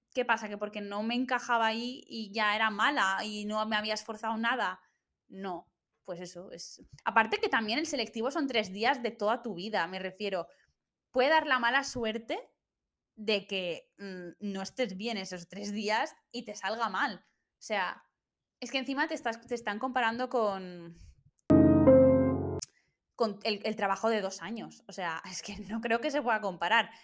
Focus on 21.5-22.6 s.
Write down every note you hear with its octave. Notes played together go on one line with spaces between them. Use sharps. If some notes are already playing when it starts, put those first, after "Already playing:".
Already playing: F#2 C#3 E3 A3 D#4 D#5
C4 C5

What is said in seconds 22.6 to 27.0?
con el, trabajo de dos años. O sea, es que no creo que se pueda comparar.